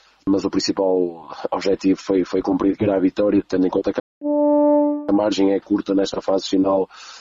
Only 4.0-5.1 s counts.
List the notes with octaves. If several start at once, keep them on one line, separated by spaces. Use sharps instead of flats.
D4